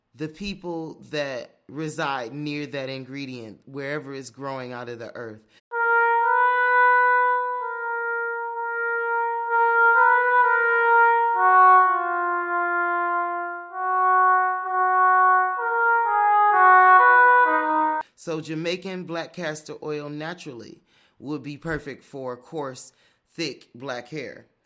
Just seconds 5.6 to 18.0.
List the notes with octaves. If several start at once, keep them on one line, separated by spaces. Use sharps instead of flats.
A#4
B4
A#4
A#4
A#4
B4
A#4
F#4
F4
F#4
F#4
A#4
G#4
F#4
B4
D#4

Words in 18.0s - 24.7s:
So Jamaican black castor oil naturally would be perfect for coarse, thick black hair.